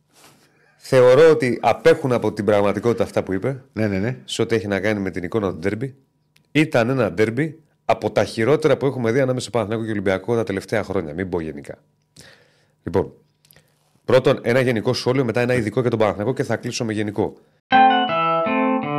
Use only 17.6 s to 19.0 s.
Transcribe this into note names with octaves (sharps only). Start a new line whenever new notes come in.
A3 C4 G5
F#5
E3 E5
A3 C4
D3